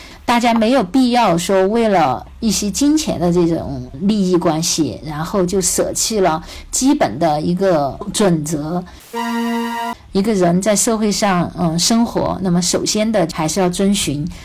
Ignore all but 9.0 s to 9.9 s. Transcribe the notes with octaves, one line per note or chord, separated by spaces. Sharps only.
A#3 A#5 B5